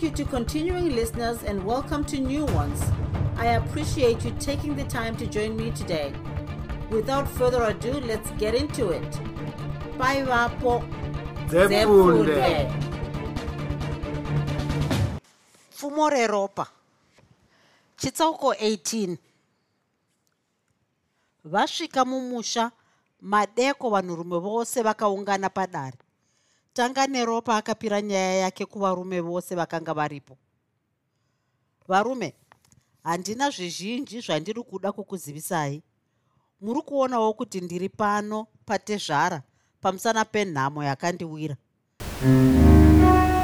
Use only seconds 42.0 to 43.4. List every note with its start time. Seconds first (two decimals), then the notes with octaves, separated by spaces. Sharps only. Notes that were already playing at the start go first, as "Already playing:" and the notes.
42.21 C3
42.50 D#2 G#2
43.00 F#4